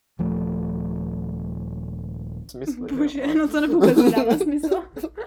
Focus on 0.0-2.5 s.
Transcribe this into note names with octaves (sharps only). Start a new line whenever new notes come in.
D#1 F3 A3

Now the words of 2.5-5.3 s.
smysl. že jo. Bože, no to vůbec nedává smysl.